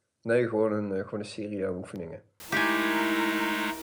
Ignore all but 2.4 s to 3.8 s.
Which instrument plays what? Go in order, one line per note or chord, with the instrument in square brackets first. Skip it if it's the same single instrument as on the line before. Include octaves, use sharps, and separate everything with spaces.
[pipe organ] G#3 A3 D#4 [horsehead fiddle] E4 A#4 [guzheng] G4 G#5